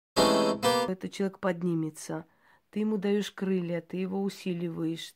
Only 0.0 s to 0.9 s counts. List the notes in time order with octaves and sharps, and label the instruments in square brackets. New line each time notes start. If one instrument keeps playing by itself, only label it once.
[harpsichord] C3 E3 G#3 A3 C#4 D#4
A#3 B3 G4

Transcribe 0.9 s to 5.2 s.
этот человек поднимется. Ты ему даешь крылья, ты его усиливаешь,